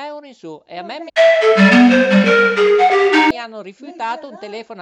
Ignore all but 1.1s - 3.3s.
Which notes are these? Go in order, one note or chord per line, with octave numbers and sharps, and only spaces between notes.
E5
A4
G3
B3
C5
G3
A#4
G#4
F#5
G4
D#4